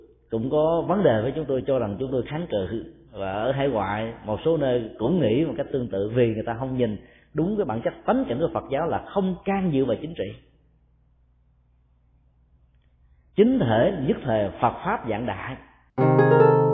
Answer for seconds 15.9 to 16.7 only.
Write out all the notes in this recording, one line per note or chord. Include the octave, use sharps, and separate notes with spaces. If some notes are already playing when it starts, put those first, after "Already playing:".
C3 D#3
G#4
A#4
A4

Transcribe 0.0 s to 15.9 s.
cũng có vấn đề với chúng tôi cho rằng chúng tôi kháng cự. Và ở hải ngoại, một số nơi cũng nghĩ một cách tương tự vì người ta không nhìn đúng cái bản chất tánh cảnh của Phật giáo là không can dự vào chính trị. Chính thể, nhất thể Phật pháp dạng đại